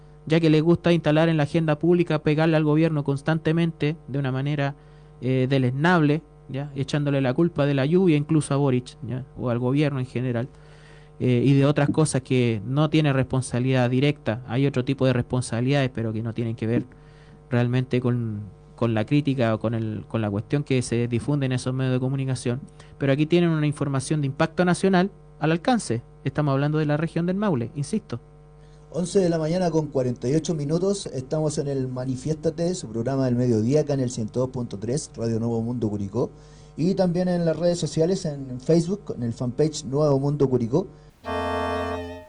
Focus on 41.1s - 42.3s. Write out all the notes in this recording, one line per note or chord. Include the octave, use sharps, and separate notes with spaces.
F2 A3 A#3 D#5 A5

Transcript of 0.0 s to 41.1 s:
ya que les gusta instalar en la agenda pública, pegarle al gobierno constantemente de una manera eh, deleznable, ¿ya? echándole la culpa de la lluvia incluso a Boric ¿ya? o al gobierno en general. eh, y de otras cosas que no tiene responsabilidad directa. Hay otro tipo de responsabilidades, pero que no tienen que ver realmente con, con la crítica o con, el, con la cuestión que se difunde en esos medios de comunicación. Pero aquí tienen una información de impacto nacional al alcance. Estamos hablando de la región del Maule, insisto. 11 de la mañana con 48 minutos. Estamos en el Manifiéstate, su programa del mediodía, acá en el 102.3, Radio Nuevo Mundo Curicó. Y también en las redes sociales, en Facebook, en el fanpage Nuevo Mundo Curicó.